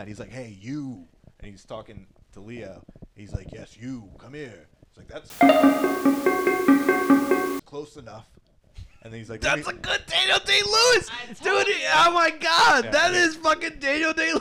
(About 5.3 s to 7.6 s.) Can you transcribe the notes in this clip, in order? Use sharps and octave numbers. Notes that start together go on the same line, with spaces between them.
C#4 F5
D#5
C#4
F#4
C#4
F#4
F#4
C#4
F#4
C#4
F#4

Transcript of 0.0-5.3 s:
that, he's like, "Hey, you!" And he's talking to Leo. He's like, "Yes, you. Come here." He's like, "That's